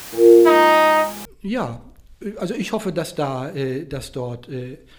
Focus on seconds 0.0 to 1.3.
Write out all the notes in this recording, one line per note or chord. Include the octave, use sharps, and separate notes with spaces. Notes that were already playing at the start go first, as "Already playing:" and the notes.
A#2
G#3 D#4 C5 D6